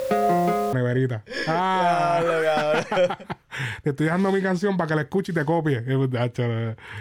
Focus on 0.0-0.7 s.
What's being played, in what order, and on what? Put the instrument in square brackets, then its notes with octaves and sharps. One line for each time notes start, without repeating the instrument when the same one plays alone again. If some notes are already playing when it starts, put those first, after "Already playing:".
Already playing: [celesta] C5 C#5
[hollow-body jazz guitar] G#3 [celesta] F5
[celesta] F5
[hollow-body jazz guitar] F3
G#3